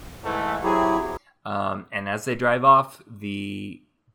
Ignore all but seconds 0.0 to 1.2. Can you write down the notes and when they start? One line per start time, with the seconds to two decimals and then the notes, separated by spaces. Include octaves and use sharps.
0.24 G#2 E3 A3
0.64 F#3 C4 E4 G4 G#4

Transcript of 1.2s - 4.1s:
Um, and as they drive off, the